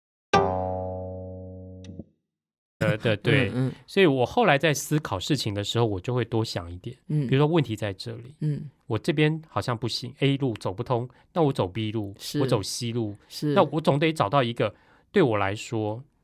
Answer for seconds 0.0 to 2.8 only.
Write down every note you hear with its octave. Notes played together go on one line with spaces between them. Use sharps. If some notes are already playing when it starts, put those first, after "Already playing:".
F#2 B3 G4 G5